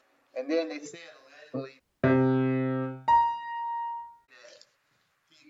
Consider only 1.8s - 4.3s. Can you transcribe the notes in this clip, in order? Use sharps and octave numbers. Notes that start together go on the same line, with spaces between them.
C3
A#5